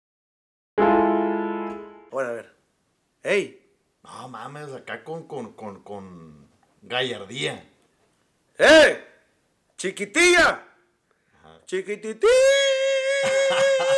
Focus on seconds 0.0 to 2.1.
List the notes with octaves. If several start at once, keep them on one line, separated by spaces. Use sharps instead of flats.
G#3 E4 F4 A4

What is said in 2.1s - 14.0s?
Bueno, a ver. ¡Ey! No mames, acá con, con, con, con gallardía. ¡Eh! ¡Chiquitilla! ¡Chiquititilla!